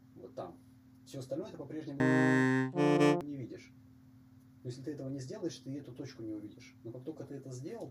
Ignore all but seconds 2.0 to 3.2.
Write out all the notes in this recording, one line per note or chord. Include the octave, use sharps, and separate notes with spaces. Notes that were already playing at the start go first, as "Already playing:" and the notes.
Already playing: C3 D#3
D3 F3
D3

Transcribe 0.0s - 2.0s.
вот там. Все остальное ты по-прежнему